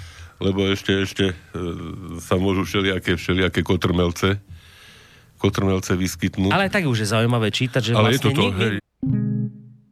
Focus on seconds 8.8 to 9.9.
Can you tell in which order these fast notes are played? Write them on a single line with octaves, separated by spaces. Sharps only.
C4 D3 B2 G#3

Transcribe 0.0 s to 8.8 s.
lebo ešte, ešte e, sa môžu všelijaké, všelijaké kotrmelce kotrmelce vyskytnúť. Ale tak už je zaujímavé čítať, že Ale je vlastne to to, ni- ni- hej,